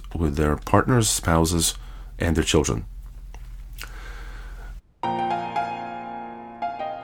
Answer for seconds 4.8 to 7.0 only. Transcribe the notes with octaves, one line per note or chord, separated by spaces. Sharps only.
A#2 F3 G5 A#5
G5
F5 G#5
F5 G#5
F5 G#5
D#5 G5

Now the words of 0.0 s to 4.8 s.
with their partners, spouses, and their children.